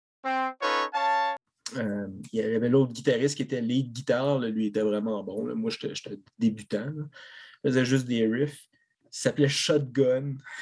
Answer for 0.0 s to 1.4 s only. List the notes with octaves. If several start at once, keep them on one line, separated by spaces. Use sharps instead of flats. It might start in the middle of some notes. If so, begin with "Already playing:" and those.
C4
C#4 D#4 F4 A4 B4 C#5
C#4 C#5 F5 A5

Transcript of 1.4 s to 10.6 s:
Euh, il y avait l'autre guitariste qui était lead guitare. là. Lui, était vraiment bon. là. Moi, j'étais débutant. là. Je faisais juste des riffs. Il s'appelait Shotgun.